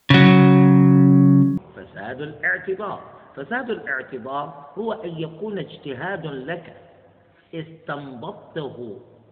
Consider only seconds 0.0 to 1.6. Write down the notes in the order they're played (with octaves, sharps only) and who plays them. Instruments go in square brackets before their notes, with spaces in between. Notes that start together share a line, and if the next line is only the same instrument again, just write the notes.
[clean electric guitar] C#3 F#3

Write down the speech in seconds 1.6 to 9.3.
فساد الاعتبار. فساد الاعتبار هو أن يكون اجتهاد لك استنبطته